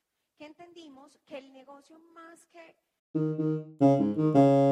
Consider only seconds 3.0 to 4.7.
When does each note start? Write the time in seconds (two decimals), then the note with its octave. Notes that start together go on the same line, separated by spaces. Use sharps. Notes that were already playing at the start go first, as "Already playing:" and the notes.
3.15 D#3
3.38 D#3
3.81 C#3
3.99 G#2
4.17 D#3
4.35 C#3